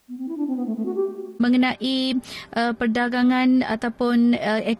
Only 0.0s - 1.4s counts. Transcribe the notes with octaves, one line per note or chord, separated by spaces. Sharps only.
B3
C4
E4
D4
C4
B3
A3
A3
F#4
G4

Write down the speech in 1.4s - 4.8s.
mengenai uh, perdagangan ataupun uh,